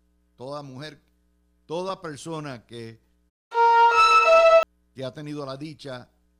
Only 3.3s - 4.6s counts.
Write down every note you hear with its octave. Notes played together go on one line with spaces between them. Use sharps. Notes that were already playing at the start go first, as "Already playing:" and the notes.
A#4
E6
E5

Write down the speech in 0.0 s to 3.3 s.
Toda mujer, toda persona que,